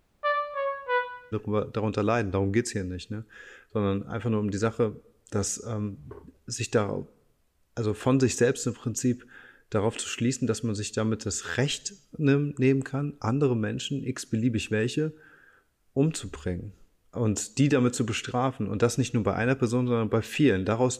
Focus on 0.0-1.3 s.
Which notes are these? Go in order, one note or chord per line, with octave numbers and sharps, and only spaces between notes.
D5
C#5
B4